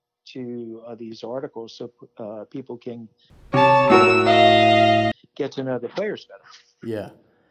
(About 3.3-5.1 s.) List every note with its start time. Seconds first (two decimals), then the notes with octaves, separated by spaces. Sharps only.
3.54 C3 C#5 A5
3.90 A2 F#4 A#4 E6
4.26 D#5 F5